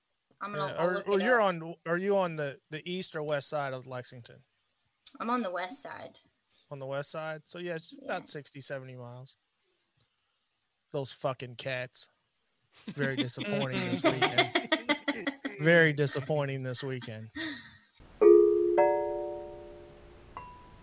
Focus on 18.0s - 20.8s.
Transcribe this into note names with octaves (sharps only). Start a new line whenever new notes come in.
F4 G#4 A4
D5 F#5 A#5
B5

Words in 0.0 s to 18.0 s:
I'm gonna Yeah, I'll Or, look or it you're up. on are you on the, the east or west side of Lexington? I'm on the west side. On the west side. So yeah, it's Yeah. about 60, 70 miles. Those fucking cats. Very disappointing this weekend. Very disappointing this weekend.